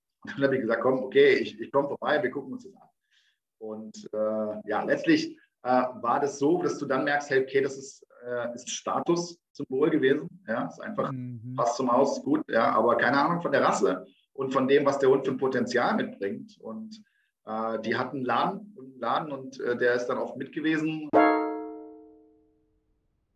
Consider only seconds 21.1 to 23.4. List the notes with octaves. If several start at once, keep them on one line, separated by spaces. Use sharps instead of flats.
D#4 A4 C#5 F5